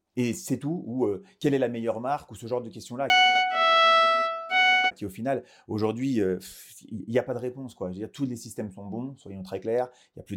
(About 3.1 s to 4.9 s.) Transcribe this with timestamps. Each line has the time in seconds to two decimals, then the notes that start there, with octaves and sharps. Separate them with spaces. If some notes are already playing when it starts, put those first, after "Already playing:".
Already playing: F#5
3.53 E5
4.52 F#5